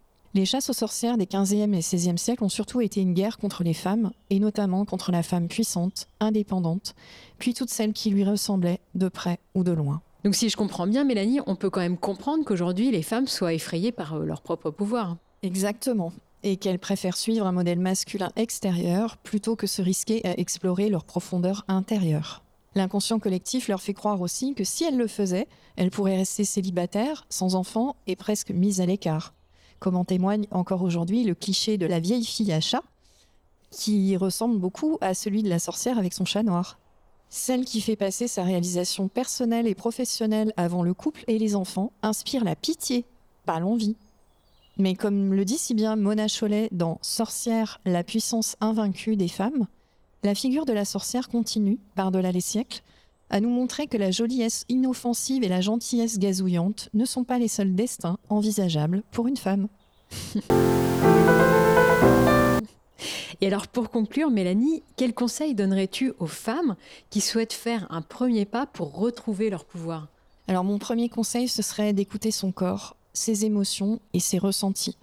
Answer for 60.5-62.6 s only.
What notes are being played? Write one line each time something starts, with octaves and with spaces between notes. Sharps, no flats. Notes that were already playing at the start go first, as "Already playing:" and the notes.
Already playing: F2 C3 F3 A3 F4 G4 A4
F2 E3 A3 G4
A4
B4
C5
A4
A4
B4
B4
C2 B2 G3 C5
D5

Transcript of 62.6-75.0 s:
et alors pour conclure, Mélanie, quel conseil donnerais-tu aux femmes qui souhaitent faire un premier pas pour retrouver leur pouvoir? Alors mon premier conseil, ce serait d'écouter son corps, ses émotions et ses ressentis.